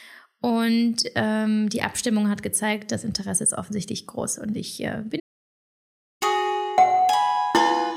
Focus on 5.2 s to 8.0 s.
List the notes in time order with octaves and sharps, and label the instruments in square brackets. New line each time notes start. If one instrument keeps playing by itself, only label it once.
[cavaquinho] F#4 G#4
[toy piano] F#5
[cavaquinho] G#5 B5
[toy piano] E4 [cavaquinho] F4 B4 G#5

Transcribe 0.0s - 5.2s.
und ähm, die Abstimmung hat gezeigt, das Interesse ist offensichtlich groß und ich äh, bin